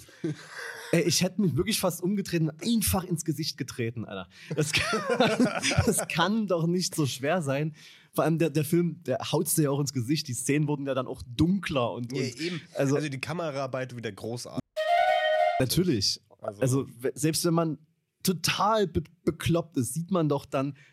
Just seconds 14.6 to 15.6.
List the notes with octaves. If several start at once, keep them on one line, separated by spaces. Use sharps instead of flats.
D#5
F5
F#5
D#5
F#5
F5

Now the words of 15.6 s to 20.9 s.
natürlich. Also- Also, selbst wenn man total be bekloppt ist, sieht man doch dann